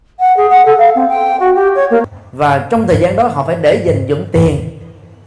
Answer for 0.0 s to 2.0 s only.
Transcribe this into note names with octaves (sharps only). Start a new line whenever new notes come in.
F#5
G#4
F#5
A4
F5
C4
G5
F#4
G4
C#5
A#3